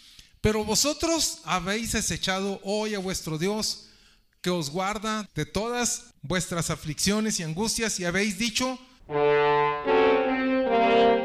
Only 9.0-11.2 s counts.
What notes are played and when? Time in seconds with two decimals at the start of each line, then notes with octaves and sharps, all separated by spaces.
9.11 D3
9.85 G3 C4 C#4 F#4 G4 A4
10.26 C4
10.67 G3 A#3 C4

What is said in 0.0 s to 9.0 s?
Pero vosotros habéis desechado hoy a vuestro Dios, que os guarda de todas vuestras aflicciones y angustias, y habéis dicho,